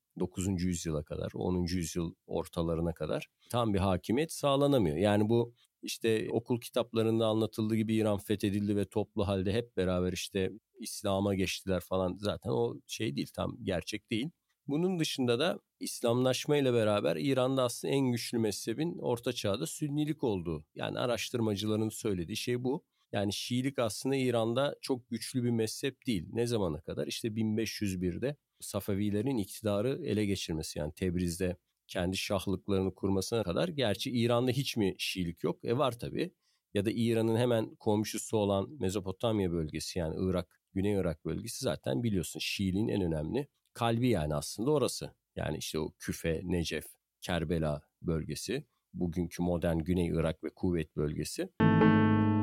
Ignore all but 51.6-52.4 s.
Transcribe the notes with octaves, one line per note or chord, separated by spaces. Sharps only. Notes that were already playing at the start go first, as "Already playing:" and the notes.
Already playing: G#1 E3 A3
G#2 A3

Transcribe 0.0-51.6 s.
9. yüzyıla kadar, 10. yüzyıl ortalarına kadar tam bir hakimiyet sağlanamıyor. Yani bu işte okul kitaplarında anlatıldığı gibi İran fethedildi ve toplu halde hep beraber işte İslam'a geçtiler falan zaten o şey değil tam gerçek değil. Bunun dışında da İslamlaşma ile beraber İran'da aslında en güçlü mezhebin orta çağda sünnilik olduğu. Yani araştırmacıların söylediği şey bu. Yani Şiilik aslında İran'da çok güçlü bir mezhep değil. Ne zamana kadar? İşte 1501'de Safevilerin iktidarı ele geçirmesi yani Tebriz'de kendi şahlıklarını kurmasına kadar. Gerçi İran'da hiç mi Şiilik yok? E var tabii. Ya da İran'ın hemen komşusu olan Mezopotamya bölgesi yani Irak, Güney Irak bölgesi zaten biliyorsun Şiiliğin en önemli kalbi yani aslında orası. Yani işte o Küfe, Necef, Kerbela bölgesi, bugünkü modern Güney Irak ve Kuvvet bölgesi.